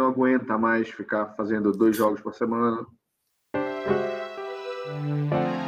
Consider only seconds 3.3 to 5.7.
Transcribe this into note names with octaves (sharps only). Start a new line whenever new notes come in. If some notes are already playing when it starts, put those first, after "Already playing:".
D4 G4 C5 E5
G3 G#3 F#4
G4 B4 E6
D3
F3 A3 C4 D5 F#5 G#5 A#5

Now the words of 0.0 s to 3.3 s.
não aguenta mais ficar fazendo dois jogos por semana.